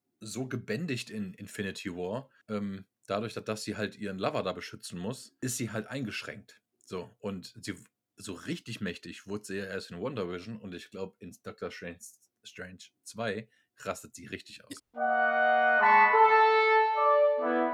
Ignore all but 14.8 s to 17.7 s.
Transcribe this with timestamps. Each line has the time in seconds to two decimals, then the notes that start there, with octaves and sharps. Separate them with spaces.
14.97 A#3 D#5 F#5
15.80 G#3 A5 B5 C#6
16.13 A4
16.96 D5
17.40 B3 E4